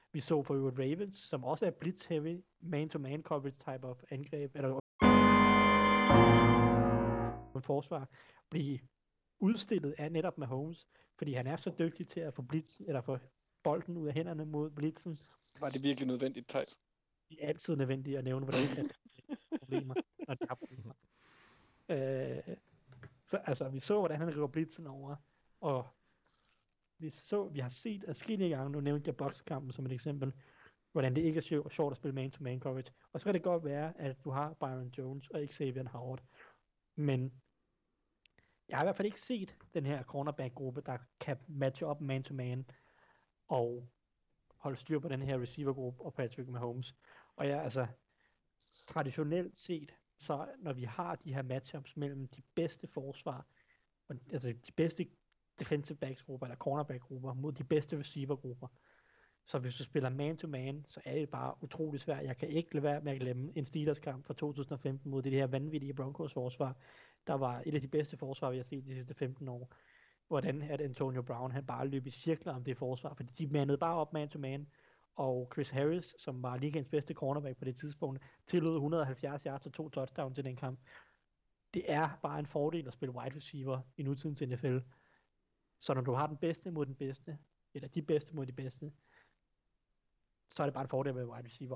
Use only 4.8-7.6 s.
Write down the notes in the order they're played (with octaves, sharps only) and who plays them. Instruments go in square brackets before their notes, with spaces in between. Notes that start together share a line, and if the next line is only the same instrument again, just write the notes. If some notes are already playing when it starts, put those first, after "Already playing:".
[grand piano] G1 [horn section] D#3 D5 C6 [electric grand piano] G#3 B3
[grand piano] A1 A#2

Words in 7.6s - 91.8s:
en forsvar, blive udstillet af netop Mahomes, fordi han er så dygtig til at få, blitz, eller få bolden ud af hænderne mod blitzen. Var det virkelig nødvendigt, Thijs? Det er altid nødvendigt at nævne, hvordan det er problemer, når de har problemer. Øh, så altså, vi så, hvordan han river blitzen over, og vi så, vi har set adskillige gange, nu nævnte jeg bokskampen som et eksempel, hvordan det ikke er sjovt at spille man-to-man coverage. Og så kan det godt være, at du har Byron Jones og Xavier Howard. Men jeg har i hvert fald ikke set den her cornerback-gruppe, der kan matche op man-to-man og holde styr på den her receiver-gruppe og Patrick Mahomes. Og jeg altså, traditionelt set, så når vi har de her matchups mellem de bedste forsvar, og, altså de bedste defensive backs grupper eller cornerback grupper mod de bedste receiver grupper, så hvis du spiller man-to-man, så er det bare utrolig svært. Jeg kan ikke lade være med at glemme en Steelers kamp fra 2015 mod det her vanvittige Broncos forsvar, der var et af de bedste forsvar, vi har set de sidste 15 år. Hvordan at Antonio Brown, han bare løb i cirkler om det forsvar, fordi de mandede bare op man-to-man, og Chris Harris, som var ligaens bedste cornerback på det tidspunkt, tillod 170 yards og to touchdowns til den kamp. Det er bare en fordel at spille wide receiver i nutidens NFL. Så når du har den bedste mod den bedste, eller de bedste mod de bedste, så er det bare en fordel være wide receiver.